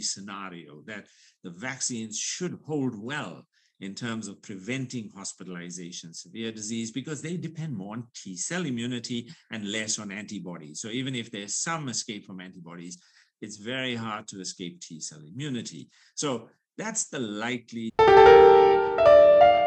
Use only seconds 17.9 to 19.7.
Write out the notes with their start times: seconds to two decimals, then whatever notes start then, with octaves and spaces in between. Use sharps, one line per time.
17.99 A4
18.08 G4
18.17 A4
18.26 A#4
18.98 E5
19.06 D5
19.41 F5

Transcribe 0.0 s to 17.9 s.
scenario that the vaccines should hold well in terms of preventing hospitalization, severe disease, because they depend more on T cell immunity and less on antibodies. So even if there's some escape from antibodies, it's very hard to escape T cell immunity. So that's the likely